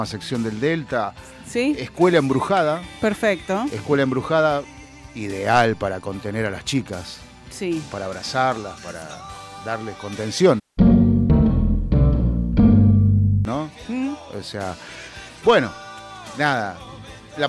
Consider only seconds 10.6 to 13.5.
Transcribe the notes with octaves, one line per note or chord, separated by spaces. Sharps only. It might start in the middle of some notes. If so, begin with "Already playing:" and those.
G1 F#3 A#3
D2 D#3 A3
E1
B1 D3
A#1
G1 G2 G#3 A#3